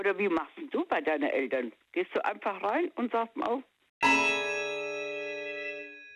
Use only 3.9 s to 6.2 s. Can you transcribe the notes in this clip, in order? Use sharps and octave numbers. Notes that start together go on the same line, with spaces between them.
D3 G#4 A4 E5 A#5 B5 G#6 D#7